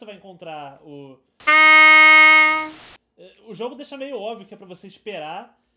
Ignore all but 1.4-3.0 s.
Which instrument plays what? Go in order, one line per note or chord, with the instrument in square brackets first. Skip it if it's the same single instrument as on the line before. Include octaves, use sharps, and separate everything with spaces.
[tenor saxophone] D#4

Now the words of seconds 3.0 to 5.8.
eh, O jogo deixa meio óbvio que é pra você esperar